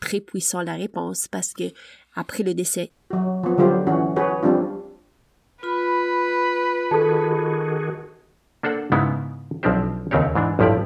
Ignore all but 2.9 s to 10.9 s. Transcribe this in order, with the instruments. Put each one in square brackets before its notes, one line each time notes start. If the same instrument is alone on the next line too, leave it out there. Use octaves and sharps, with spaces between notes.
[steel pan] F#3 F#4
F3 B3
D3 F#3 G3 F4 G4 C5
E3 C#4 F#4
F#4 G#4 B4 C#5
F3 G3 C4 D4 F4
[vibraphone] F4 B5 [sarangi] B4
[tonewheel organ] D#3 F#4 G#4 [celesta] A4 A5
[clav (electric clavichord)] A#3 D4 A4 C5 F#5
G#2 C#3 G#3 B3 D#4 E4
B1 F3 C4 D4 G4 C5
D#2 C#3 C4 G4 C#5
G#2 E3 D4
A1 G2 F3 E4 G4 D5